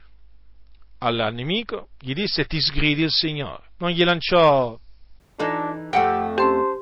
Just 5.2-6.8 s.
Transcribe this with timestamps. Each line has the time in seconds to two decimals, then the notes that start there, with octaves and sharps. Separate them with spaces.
5.39 E3 D4 D#4 F4 A4
5.93 F2 A3 G4 C5 F#5 G5
6.38 C#4 G4 C5 A5 C6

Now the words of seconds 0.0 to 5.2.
al nemico, gli disse ti sgridi il Signore. Non gli lanciò